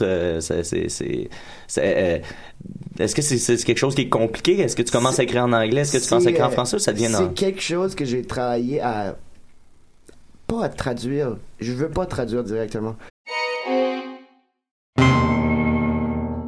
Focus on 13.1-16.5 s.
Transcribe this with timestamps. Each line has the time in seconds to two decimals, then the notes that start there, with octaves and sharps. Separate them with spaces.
13.27 B4 D#5 A#5 C#7
13.63 C4 F#4 G#4 C5
14.98 E1 D#2 C3 C6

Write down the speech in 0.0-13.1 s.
euh, c'est, c'est, c'est, euh, est-ce que c'est, quelque chose qui est compliqué? Est-ce que tu commences à écrire en anglais? Est-ce que tu commences à écrire en euh, français ou ça devient C'est en... quelque chose que j'ai travaillé à. Pas à traduire. Je veux pas traduire directement.